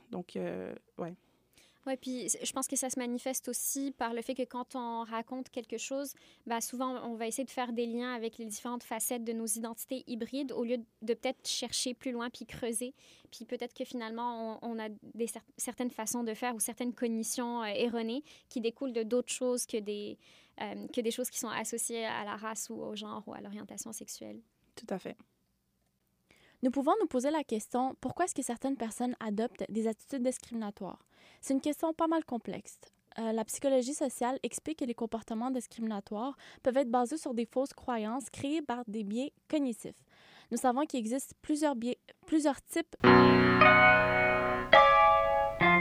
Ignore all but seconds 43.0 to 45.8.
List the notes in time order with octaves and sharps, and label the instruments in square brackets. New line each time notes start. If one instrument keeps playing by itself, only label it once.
[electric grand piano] F#2 B2
[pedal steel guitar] D#5 F#5
[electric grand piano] C#5 G#5 [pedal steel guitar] E5 D6
[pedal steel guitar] F3 F4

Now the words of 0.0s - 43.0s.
Donc, ouais. Oui, puis je pense que ça se manifeste aussi par le fait que quand on raconte quelque chose, bah souvent on va essayer de faire des liens avec les différentes facettes de nos identités hybrides au lieu de peut-être chercher plus loin puis creuser. Puis peut-être que finalement on, a des, certaines façons de faire ou certaines cognitions euh, erronées qui découlent de d'autres choses que des, euh, que des choses qui sont associées à la race ou au genre ou à l'orientation sexuelle. Tout à fait. Nous pouvons nous poser la question pourquoi est-ce que certaines personnes adoptent des attitudes discriminatoires? C'est une question pas mal complexe. Euh, la psychologie sociale explique que les comportements discriminatoires peuvent être basés sur des fausses croyances créées par des biais cognitifs. Nous savons qu'il existe plusieurs, plusieurs types